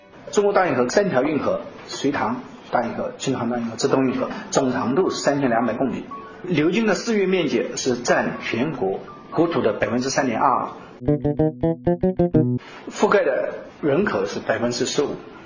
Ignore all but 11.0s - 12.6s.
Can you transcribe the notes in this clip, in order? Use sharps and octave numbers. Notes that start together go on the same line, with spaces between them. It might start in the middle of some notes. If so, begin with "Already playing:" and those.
Already playing: B2
D3
D3
D#3
E3
F3
F#3
F3
B2 D#3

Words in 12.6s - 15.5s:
覆盖的人口是百分之十五，